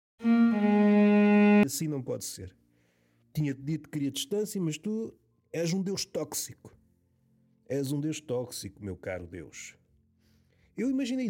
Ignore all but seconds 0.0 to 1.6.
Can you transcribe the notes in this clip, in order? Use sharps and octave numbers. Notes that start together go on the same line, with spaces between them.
A#3
G#3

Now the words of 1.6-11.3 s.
assim não pode ser. Tinha-te dito que queria distância, mas tu és um Deus tóxico. És um Deus tóxico, meu caro Deus. Eu imaginei